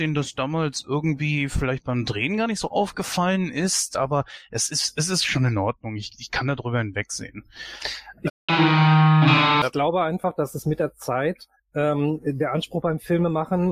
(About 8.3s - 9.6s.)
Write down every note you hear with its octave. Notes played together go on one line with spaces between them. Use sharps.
E3
D#3
C#3
D3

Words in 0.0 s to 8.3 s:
denen das damals irgendwie vielleicht beim Drehen gar nicht so aufgefallen ist, aber es ist, es ist schon in Ordnung. Ich, ich kann darüber hinwegsehen. Ich